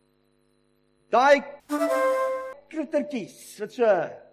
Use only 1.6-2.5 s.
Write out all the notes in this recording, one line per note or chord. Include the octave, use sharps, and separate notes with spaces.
D4
E5
C5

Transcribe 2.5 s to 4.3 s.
krittertjies wat so